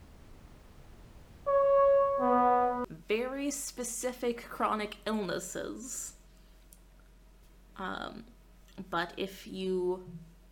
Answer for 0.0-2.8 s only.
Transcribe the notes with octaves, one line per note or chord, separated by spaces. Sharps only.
C#5
B3